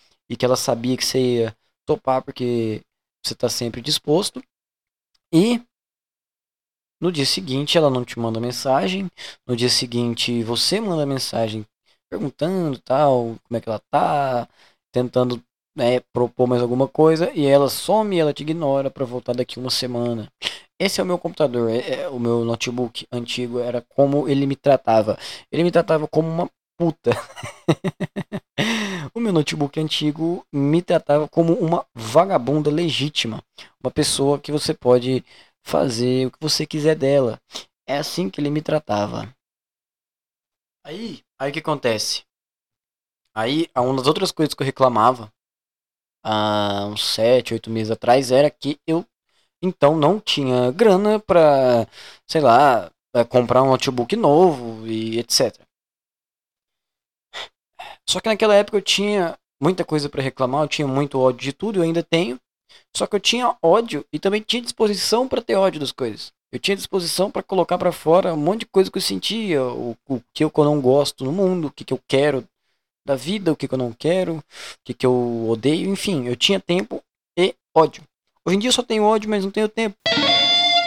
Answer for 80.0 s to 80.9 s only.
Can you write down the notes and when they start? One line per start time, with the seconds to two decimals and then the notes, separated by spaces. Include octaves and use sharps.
80.06 E5
80.12 A#4
80.17 D4
80.23 C#5
80.28 F5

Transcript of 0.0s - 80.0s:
e que ela sabia que você ia topar porque você tá sempre disposto. E no dia seguinte ela não te manda mensagem. No dia seguinte você manda mensagem perguntando tal, como é que ela tá, tentando né, propor mais alguma coisa e ela some, ela te ignora para voltar daqui uma semana. esse é o meu computador, é, é, o meu notebook antigo era como ele me tratava. Ele me tratava como uma puta. o meu notebook antigo me tratava como uma vagabunda legítima, uma pessoa que você pode fazer o que você quiser dela. É assim que ele me tratava. Aí, aí o que acontece? Aí, uma das outras coisas que eu reclamava há uns 7, 8 meses atrás era que eu então não tinha grana para, sei lá, comprar um notebook novo e etc. Só que naquela época eu tinha muita coisa para reclamar, eu tinha muito ódio de tudo, eu ainda tenho. Só que eu tinha ódio e também tinha disposição para ter ódio das coisas. Eu tinha disposição para colocar para fora um monte de coisa que eu sentia, o, o que eu não gosto no mundo, o que, que eu quero da vida, o que, que eu não quero, o que, que eu odeio, enfim, eu tinha tempo e ódio. Hoje em dia eu só tenho ódio, mas não tenho tempo.